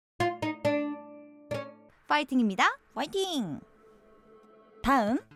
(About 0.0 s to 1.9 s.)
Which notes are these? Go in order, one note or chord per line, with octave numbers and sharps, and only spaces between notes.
F4
D#4
D4
D4
C#4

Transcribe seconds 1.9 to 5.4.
파이팅입니다. 화이팅! 다음,